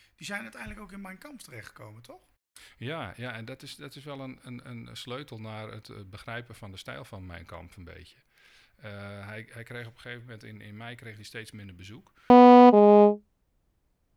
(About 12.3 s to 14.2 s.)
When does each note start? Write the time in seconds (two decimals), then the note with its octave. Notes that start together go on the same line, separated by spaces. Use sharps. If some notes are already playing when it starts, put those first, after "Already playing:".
Already playing: B3
12.73 G#3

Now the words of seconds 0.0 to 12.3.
die zijn uiteindelijk ook in Mein Kampf terechtgekomen, toch? Ja, ja en dat is, dat is wel een, een, een sleutel naar het eh, begrijpen van de stijl van mijn kamp een beetje. Eh, hij, hij kreeg op een gegeven moment, in, in mei kreeg hij steeds minder bezoek.